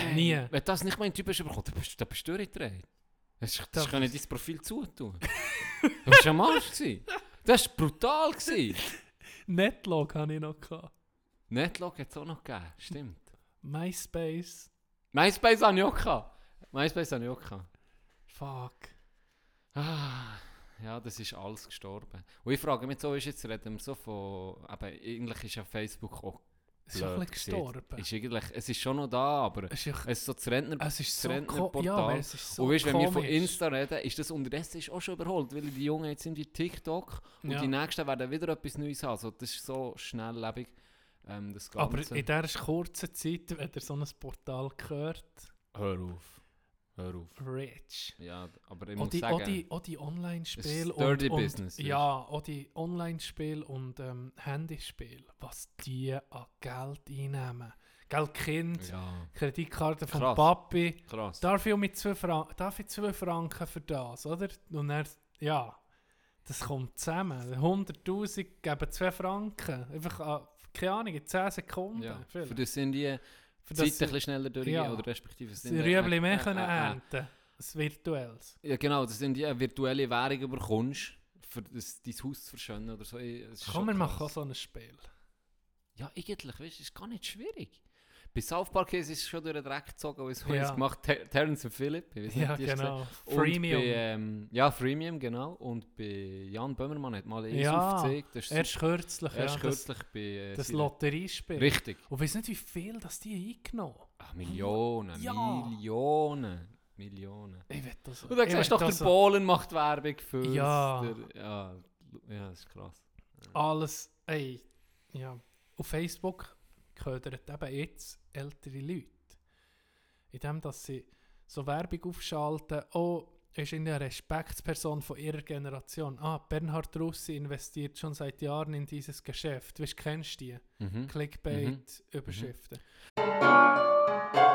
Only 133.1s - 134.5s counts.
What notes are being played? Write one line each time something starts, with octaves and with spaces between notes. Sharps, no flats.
G3 G#3 A4
G#3 B3 D4 F4 C#5
D5
G#3
G#4 A4 C5 C#5 F5 F#5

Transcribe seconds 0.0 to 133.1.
Nie. Wenn das nicht mein Typ ist, dann bist, dann bist du durchgedreht. Das, das Das kann ich dein Profil zutun. Du warst am Arsch. Das war brutal. Netlog hatte ich noch. Gehabt. Netlog hat es auch noch gegeben, stimmt. MySpace. MySpace habe ich auch gehabt. MySpace habe ich auch gehabt. Fuck. Ah, ja, das ist alles gestorben. Und ich frage mich so, ist jetzt reden wir so von, aber eigentlich ist ja Facebook auch Es ist schon ein gestorben. Ist eigentlich, es ist schon noch da, aber Es ist, es ist so das Rentner, es ist so, Rentnerportal. ja, es ist so und weißt, wenn wir von. Insta reden, ist das unterdessen ist auch schon überholt, weil die Jungen jetzt sind wie TikTok und Ja. die Nächsten werden wieder etwas Neues haben. Also das ist so schnelllebig, ähm, das Aber Ganze. in dieser kurzen Zeit, wenn ihr so ein Portal hört, Hör auf, hör auf. rich. Ja, aber ich muss die, sagen, auch die, auch die Online-Spiele und, business, und, ja, auch die Online-Spiele und ähm, Handyspiele, was die an Geld einnehmen. Geld Kind, ja, Kreditkarte von Krass. Papi. krass. Darf ich, mit zwei Franken, darf ich 2 Franken für das, oder? Und dann, ja, das kommt zusammen. 100'000 geben 2 Franken. Einfach, an, keine Ahnung, in 10 Sekunden. Ja, vielleicht. für das sind die Für ein das sie bisschen schneller durchgehen Ja. oder respektive sind Rüebli äh, mehr äh, können äh, äh, ernten. Das Virtuelles. Ja genau, das sind die eine virtuelle Währung bekommst, für das, dein Haus zu verschönen oder so. Wir krass. machen so ein Spiel. Ja, eigentlich, weißt du, ist gar nicht schwierig. Bei South Park ist es schon durch den Dreck gezogen, weil so Ja. gemacht Ter Terence und Philipp. Ich weiß nicht, Ja, es genau. Freemium. Bei, ähm, ja, Freemium, genau. Und bei Jan Böhmermann hat mal eins Ja, aufgezeigt. Das ist Erst kürzlich, erst ja, das, kürzlich bei äh, das Lotteriespiel. Richtig. Und weiss nicht, wie viel das die eingenommen Ach, Millionen, Ja. Millionen, Millionen. Ich will das Und dann ich siehst du doch, der das Polen macht Werbung für Ja. Der, ja, ja, das ist krass. alles, ey, ja. Auf Facebook ködern eben jetzt ältere Leute. Indem, dass sie so Werbung aufschalten, oh, ist eine Respektsperson von ihrer Generation. Ah, Bernhard Russi investiert schon seit Jahren in dieses Geschäft. Weißt, kennst du die? Mhm. Clickbait-Überschriften.